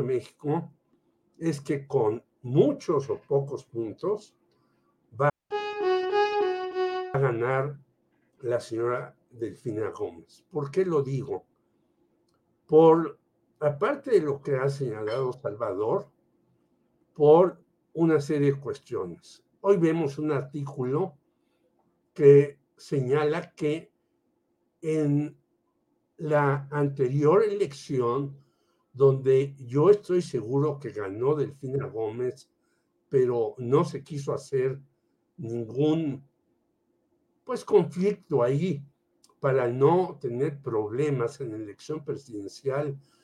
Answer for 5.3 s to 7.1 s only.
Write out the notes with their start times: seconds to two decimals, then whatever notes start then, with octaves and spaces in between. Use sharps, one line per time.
5.52 G#4
5.83 F#4
6.12 G#4
6.43 F#4
6.73 F#4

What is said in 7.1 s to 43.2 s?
a ganar la señora Delfina Gómez. ¿Por qué lo digo? Por, aparte de lo que ha señalado Salvador, por una serie de cuestiones. Hoy vemos un artículo que señala que en la anterior elección, donde yo estoy seguro que ganó Delfina Gómez, pero no se quiso hacer ningún pues conflicto ahí para no tener problemas en la elección presidencial